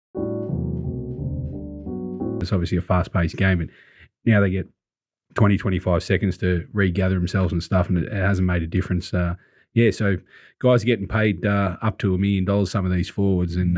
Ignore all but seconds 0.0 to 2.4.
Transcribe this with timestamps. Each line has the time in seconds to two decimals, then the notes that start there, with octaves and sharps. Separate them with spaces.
0.15 A2 G3 D4 F#4
0.49 E2 C3 F#3 A3
0.83 C2 B2 A3 C4 F#4
1.17 E1 D2 C3 G3 D4
1.51 D2 D3 G3
1.86 G2 F#3 B3 F#4
2.20 A2 G3 C4 F#4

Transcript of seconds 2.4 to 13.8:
It's obviously a fast-paced game and now they get 20 25 seconds to regather themselves and stuff and it, it hasn't made a difference uh, yeah so guys are getting paid uh, up to a million dollars some of these forwards and